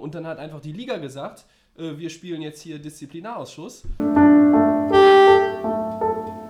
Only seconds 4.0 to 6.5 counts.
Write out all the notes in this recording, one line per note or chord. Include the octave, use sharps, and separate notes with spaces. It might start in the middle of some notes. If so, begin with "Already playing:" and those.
Already playing: A3 D4
D4
A3
G4 A4
A4
A3
A4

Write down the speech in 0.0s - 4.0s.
Und dann hat einfach die Liga gesagt, äh, wir spielen jetzt hier Disziplinarausschuss